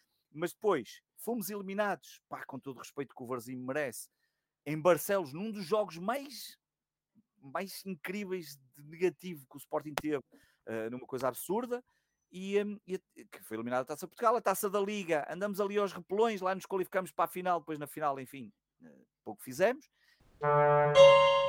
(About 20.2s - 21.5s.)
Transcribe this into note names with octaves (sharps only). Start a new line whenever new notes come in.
D3
C#5 A#5 C6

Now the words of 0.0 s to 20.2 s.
mas depois fomos eliminados, pá, com todo o respeito que o Varzinho merece, em Barcelos, num dos jogos mais mais incríveis de negativo que o Sporting teve uh, numa coisa absurda. E, um, e, que foi eliminada a Taça Portugal, a Taça da Liga, andamos ali aos repelões, lá nos qualificamos para a final, depois na final, enfim, uh, pouco fizemos,